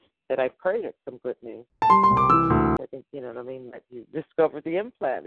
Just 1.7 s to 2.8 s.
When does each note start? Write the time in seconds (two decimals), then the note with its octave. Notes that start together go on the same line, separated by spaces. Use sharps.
1.82 A5
1.90 G3 C6
2.03 C6
2.11 C2
2.17 D6
2.29 E3 E6
2.50 D2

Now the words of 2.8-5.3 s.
I think you know what I mean. That you discovered the implant.